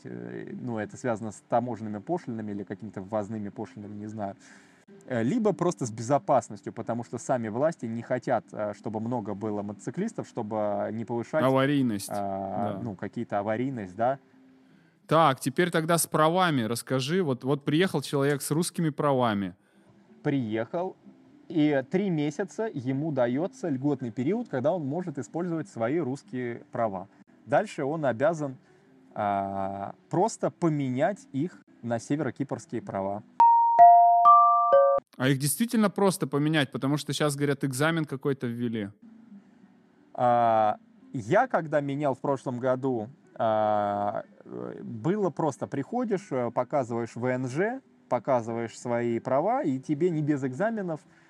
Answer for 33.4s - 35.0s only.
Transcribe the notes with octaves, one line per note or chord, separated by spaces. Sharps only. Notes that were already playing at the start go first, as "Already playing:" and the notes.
Already playing: A#5
F5
D6
C#5